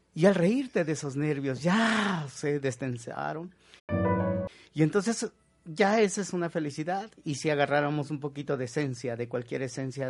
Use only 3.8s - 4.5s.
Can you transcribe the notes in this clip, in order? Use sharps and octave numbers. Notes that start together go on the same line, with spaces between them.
G#1 F#2 E3 B3 D5
B4
C#5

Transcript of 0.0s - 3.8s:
Y al reírte de esos nervios, ya se destensaron.